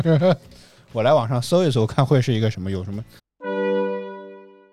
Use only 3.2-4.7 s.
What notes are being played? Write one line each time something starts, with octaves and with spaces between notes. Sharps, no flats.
G3 D4 B4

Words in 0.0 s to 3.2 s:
是 吧我来网上搜一搜，看会是一个什么，有什么